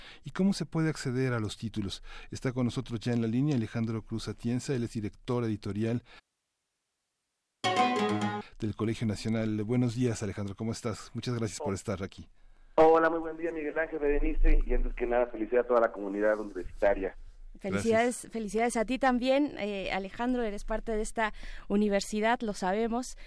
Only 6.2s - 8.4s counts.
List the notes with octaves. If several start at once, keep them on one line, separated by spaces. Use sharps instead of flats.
F#4 C#5
B3 C5
G#3 G#4
G#2
G#3